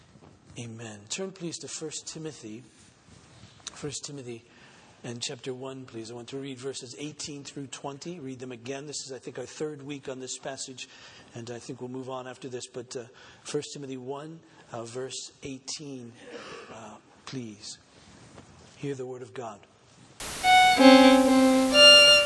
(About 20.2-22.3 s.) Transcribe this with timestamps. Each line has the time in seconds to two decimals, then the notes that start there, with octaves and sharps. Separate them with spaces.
20.45 F#5
20.78 C4 C#4
21.26 C4
21.72 D5 F6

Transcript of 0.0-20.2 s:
Amen. Turn please to 1 Timothy. 1 Timothy and chapter 1, please. I want to read verses 18 through 20. Read them again. This is, I think, our third week on this passage, and I think we'll move on after this. But uh, 1 Timothy 1, uh, verse 18, uh, please. Hear the word of God.